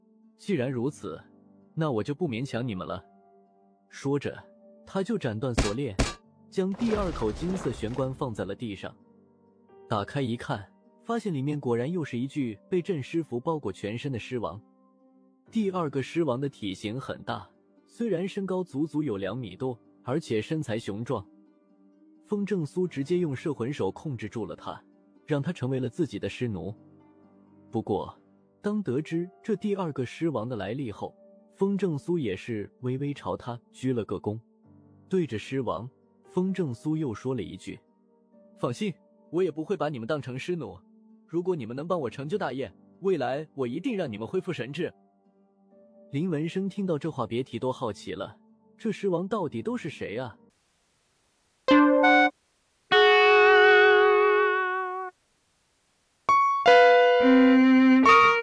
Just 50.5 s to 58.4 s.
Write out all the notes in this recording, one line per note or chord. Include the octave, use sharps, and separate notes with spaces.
D4 C5
F#5
F#4 G#4
C#6
B4 F5
C4
A#4 C#6 D#6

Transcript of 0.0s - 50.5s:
：“既然如此，那我就不勉强你们了。”说着，他就斩断锁链，将第二口金色玄关放在了地上。打开一看，发现里面果然又是一具被镇尸符包裹全身的尸王。第二个尸王的体型很大，虽然身高足足有两米多，而且身材雄壮。风正苏直接用摄魂手控制住了他，让他成为了自己的尸奴。不过，当得知这第二个尸王的来历后，风正苏也是微微朝他鞠了个躬，对着狮王，风正苏又说了一句：“放心。”我也不会把你们当成狮奴。如果你们能帮我成就大业，未来我一定让你们恢复神智。林文生听到这话，别提多好奇了。这狮王到底都是谁啊？